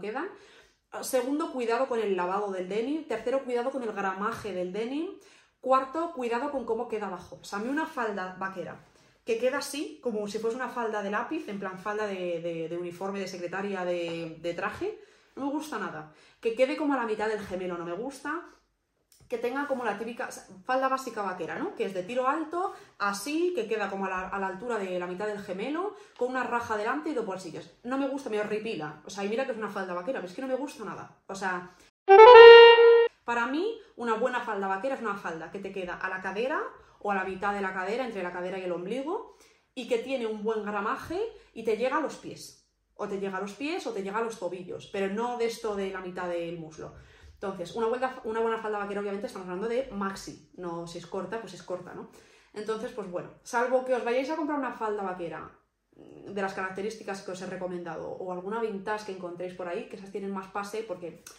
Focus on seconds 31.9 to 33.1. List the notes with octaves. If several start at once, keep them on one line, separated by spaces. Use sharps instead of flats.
G4
A4
B4
A#4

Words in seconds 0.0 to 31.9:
quedan. Segundo, cuidado con el lavado del denim. Tercero, cuidado con el gramaje del denim. Cuarto, cuidado con cómo queda abajo. O sea, a mí una falda vaquera que queda así, como si fuese una falda de lápiz, en plan falda de, uniforme de secretaria de, traje, no me gusta nada. Que quede como a la mitad del gemelo, no me gusta. Que tenga como la típica falda básica vaquera, ¿no? Que es de tiro alto, así, que queda como a la, altura de la mitad del gemelo, con una raja delante y dos bolsillos. No me gusta, me horripila. O sea, y mira que es una falda vaquera, pero es que no me gusta nada. O sea,